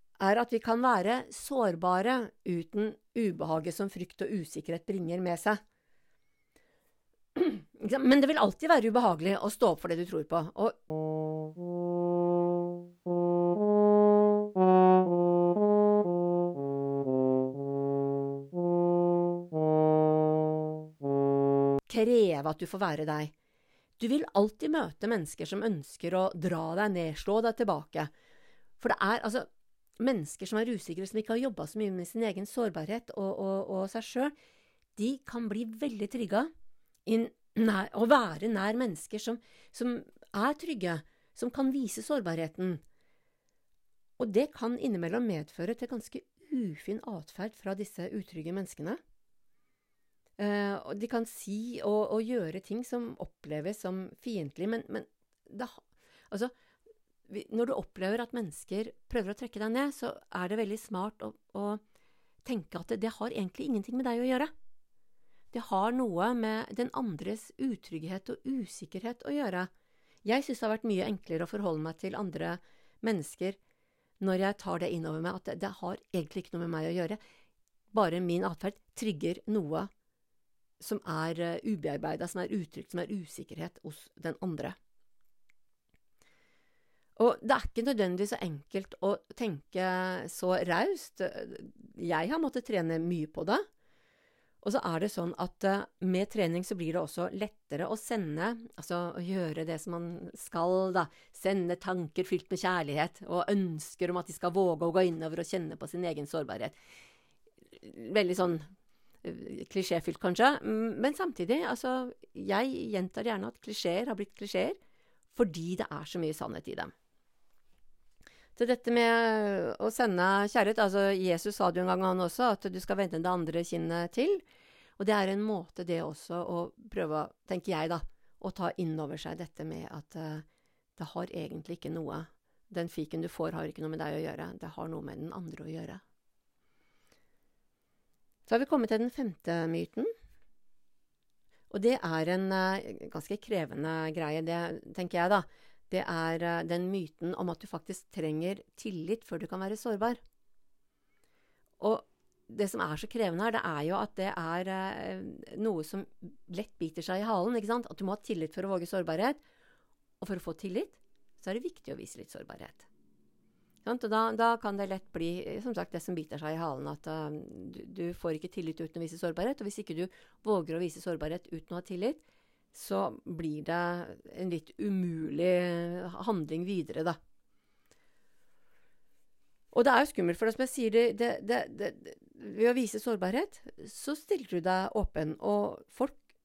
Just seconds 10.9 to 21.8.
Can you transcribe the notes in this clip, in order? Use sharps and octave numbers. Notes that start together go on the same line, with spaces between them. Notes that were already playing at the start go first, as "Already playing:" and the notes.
Already playing: D#3
F3
F3
G#3
F#3
F3
G#3
F3
C#3
C3
C#3
F3
D#3
C#3